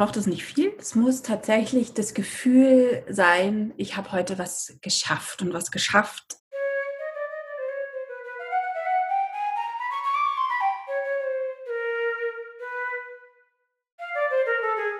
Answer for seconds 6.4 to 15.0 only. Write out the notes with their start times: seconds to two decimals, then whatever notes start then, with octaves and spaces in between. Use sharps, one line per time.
6.52 C#5
6.99 D#5
7.14 D5
7.30 D#5
7.45 D5
7.58 C5
7.68 C#5
7.92 C5
8.08 B4
8.23 B4
8.39 F5
8.51 F#5
8.62 F#5
8.74 E5
8.85 F#5
9.08 G5
9.32 G#5
9.56 A#5
9.79 B5
9.90 C#6
10.04 C#6
10.14 D6
10.26 C#6
10.37 C6
10.49 B5
10.60 G5
10.87 C#5
11.04 C#5
11.19 C#5
11.23 C5
11.66 B4
11.69 A#4
12.59 B4
13.99 F5
14.14 D5
14.30 C5
14.46 A#4
14.61 A4
14.77 G#4